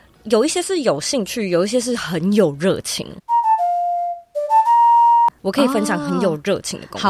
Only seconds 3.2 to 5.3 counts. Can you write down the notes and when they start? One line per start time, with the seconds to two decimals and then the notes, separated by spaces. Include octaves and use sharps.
3.29 A#5
3.43 A5
3.58 F5
4.35 D5
4.49 A5
4.65 A#5